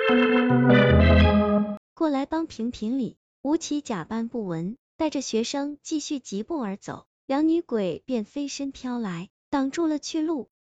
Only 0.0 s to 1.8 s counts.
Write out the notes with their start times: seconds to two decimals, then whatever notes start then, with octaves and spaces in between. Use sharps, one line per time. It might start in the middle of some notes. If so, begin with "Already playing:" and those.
Already playing: A4 C5
0.09 B3
0.29 B3
0.50 C3
0.69 G#3 B4 D5
0.90 E2
0.99 C5 E5
1.10 G#3
1.20 G#5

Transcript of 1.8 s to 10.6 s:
过来帮评评理。”吴起假扮不闻，带着学生继续疾步而走，两女鬼便飞身飘来，挡住了去路。